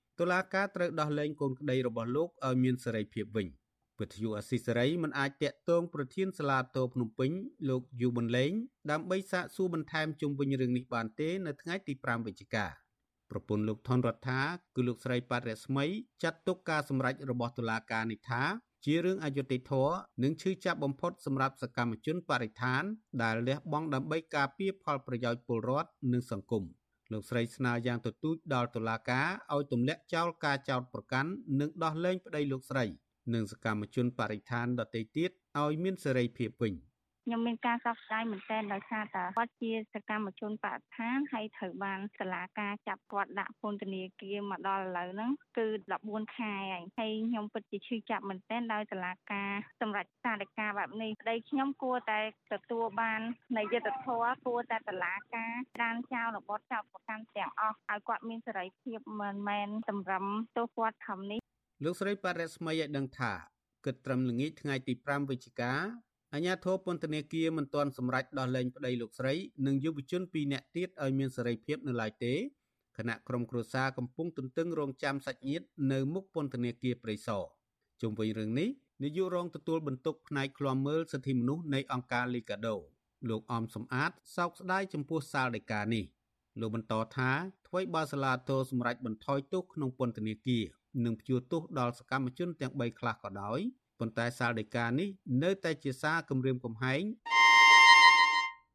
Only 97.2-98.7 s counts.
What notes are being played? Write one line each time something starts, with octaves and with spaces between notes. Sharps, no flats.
A#5 C6